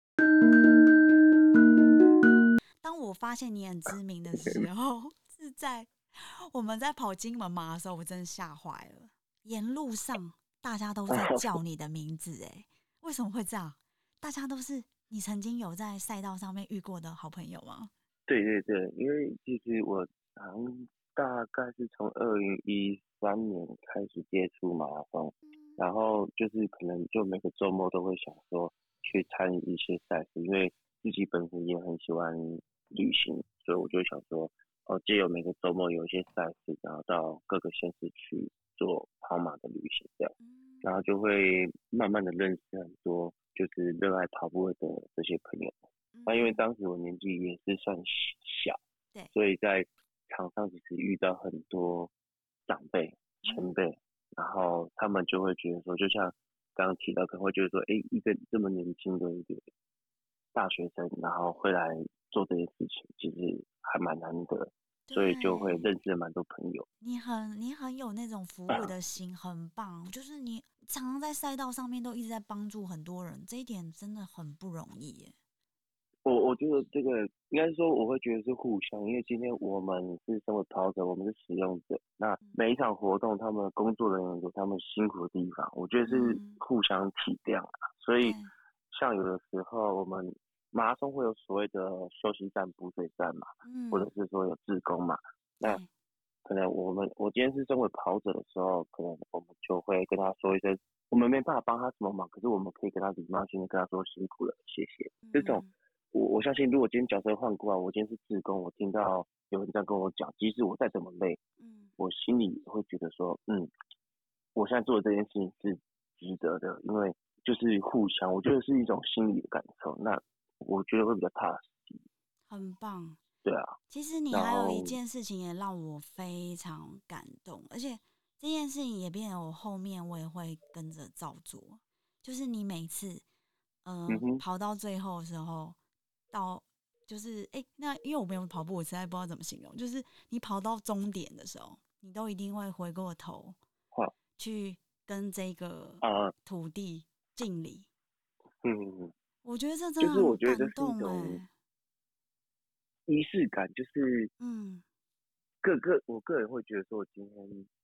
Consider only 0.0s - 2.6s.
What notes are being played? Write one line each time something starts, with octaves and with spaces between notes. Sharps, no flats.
D#4 G6
A#3
G6
D#4
D#4 G6
D#4
D#4
A#3 F#6
D#4
F#4
A#3 F#6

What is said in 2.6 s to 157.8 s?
当我发现你很知名的时候， 是在我们在跑金门马的时候，我真的吓坏了。沿路上大家都在叫你的名字哎，为什么会这样？大家都是你曾经有在赛道上面遇过的好朋友吗？对对对，因为其实我好像大概是从二零一三年开始接触马拉松，然后就是可能就每个周末都会想说去参与一些赛事，因为自己本身也很喜欢旅行，所以我就想说哦，借由每个周末有一些赛事，然后到各个县市去做跑马的旅行，这样，然后就会慢慢的认识很多。就是热爱跑步的这些朋友，那因为当时我年纪也是算小，对，所以在场上其实遇到很多长辈、前辈，然后他们就会觉得说，就像刚刚提到，可能会觉得说，哎，一个这么年轻的一个大学生，然后会来做这些事情，其实还蛮难得。所以就会认识蛮多朋友。你很你很有那种服务的心，很棒。就是你常常在赛道上面都一直在帮助很多人，这一点真的很不容易耶。我我觉得这个应该说我会觉得是互相，因为今天我们是身为跑者，我们是使用者。那每一场活动，他们工作人员有他们辛苦的地方，我觉得是互相体谅啊。所以像有的时候我们。马拉松会有所谓的休息站、补水站嘛，或者是说有自工嘛。那可能我们我今天是身为跑者的时候，可能我们就会跟他说一声，我们没办法帮他什么忙，可是我们可以跟他礼貌性的跟他说辛苦了，谢谢。这种我我相信，如果今天角色换过来，我今天是自工，我听到有人在跟我讲，即使我再怎么累，嗯，我心里会觉得说，嗯，我现在做的这件事情是值得的，因为就是互相，我觉得是一种心理的感受。那我觉得会比较踏实，很棒。对啊，其实你还有一件事情也让我非常感动，而且这件事情也变得我后面我也会跟着照做。就是你每次，呃，跑到最后的时候，到就是哎，那因为我没有跑步，我实在不知道怎么形容。就是你跑到终点的时候，你都一定会回过头，去跟这个土地敬礼。嗯。我觉得这真的很感动哎，仪式感就是嗯，个个我个人会觉得说，我今天